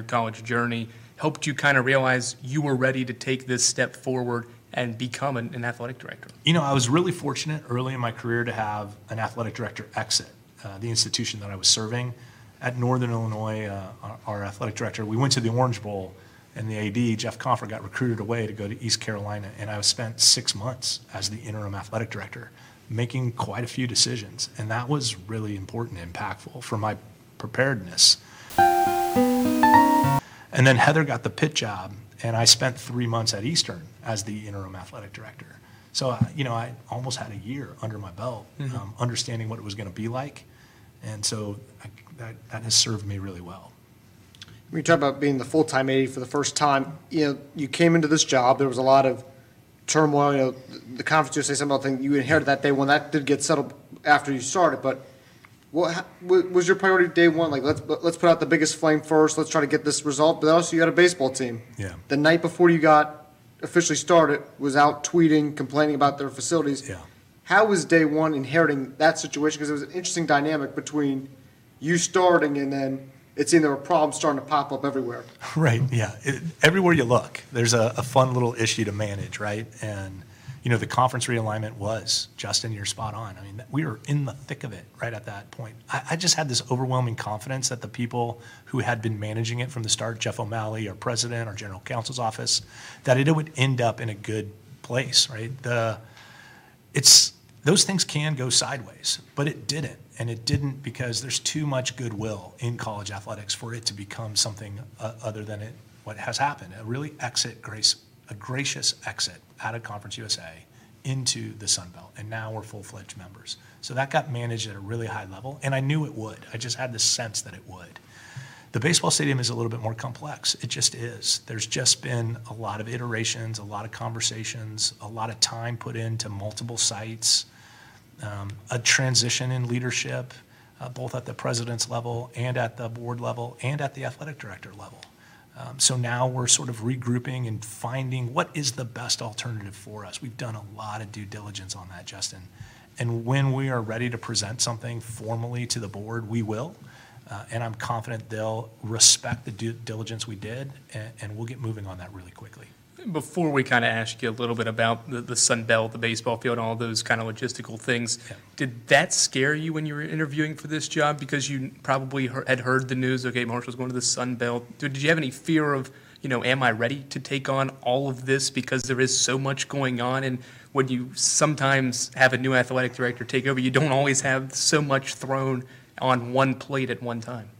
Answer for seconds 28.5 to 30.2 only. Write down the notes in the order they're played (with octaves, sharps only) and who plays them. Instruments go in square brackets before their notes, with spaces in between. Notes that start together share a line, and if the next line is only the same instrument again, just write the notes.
[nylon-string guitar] F4 [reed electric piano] G5
[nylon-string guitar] F4
B3
D#4
[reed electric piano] A5
[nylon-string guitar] C#4 [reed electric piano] A#5
[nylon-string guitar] C#3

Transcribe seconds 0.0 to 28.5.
college journey, helped you kind of realize you were ready to take this step forward and become an, an athletic director? You know, I was really fortunate early in my career to have an athletic director exit uh, the institution that I was serving. At Northern Illinois, uh, our, our athletic director, we went to the Orange Bowl, and the AD, Jeff Compher, got recruited away to go to East Carolina. And I spent six months as the interim athletic director, making quite a few decisions. And that was really important and impactful for my preparedness.